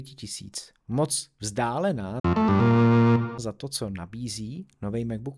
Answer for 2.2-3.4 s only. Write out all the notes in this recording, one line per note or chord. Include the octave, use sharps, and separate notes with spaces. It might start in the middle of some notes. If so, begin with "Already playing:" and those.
F2
A3
G2
A#2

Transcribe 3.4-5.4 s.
za to, co nabízí nový MacBook